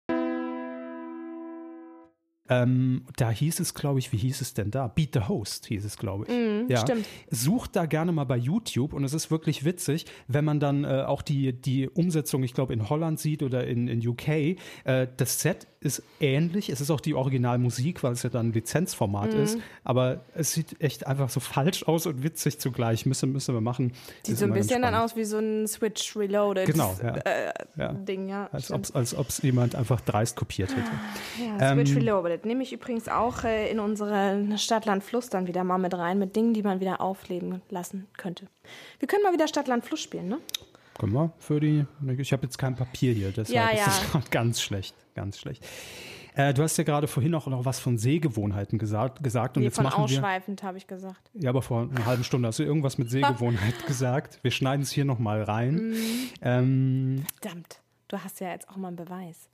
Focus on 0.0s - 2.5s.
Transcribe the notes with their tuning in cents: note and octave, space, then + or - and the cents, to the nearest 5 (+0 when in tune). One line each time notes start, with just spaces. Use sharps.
B3 +45 E4 +0